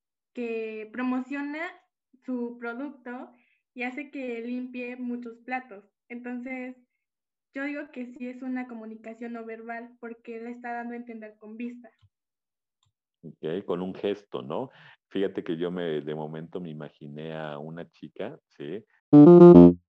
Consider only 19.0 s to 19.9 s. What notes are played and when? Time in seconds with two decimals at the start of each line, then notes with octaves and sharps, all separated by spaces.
19.13 D3
19.26 F3
19.40 F3
19.54 F2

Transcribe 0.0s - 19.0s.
que promociona su producto y hace que limpie muchos platos. Entonces, yo digo que sí es una comunicación no verbal porque le está dando a entender con vista. Okay, con un gesto, ¿no? Fíjate que yo me, de momento me imaginé a una chica, ¿sí?